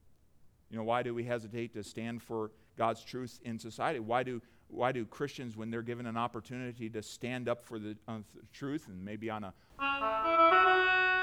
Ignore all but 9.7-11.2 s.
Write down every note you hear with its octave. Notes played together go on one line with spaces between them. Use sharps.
C#4
A3
E4
E4
F#4
F#4